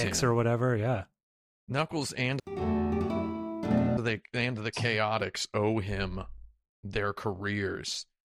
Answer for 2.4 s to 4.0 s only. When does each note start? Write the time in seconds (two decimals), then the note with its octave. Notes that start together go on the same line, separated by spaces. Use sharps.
2.47 G4
2.56 E2 D3 A3 F#4
2.92 G4
3.01 F#4
3.10 E4
3.63 B2 A3 D4
3.71 C4
3.77 D4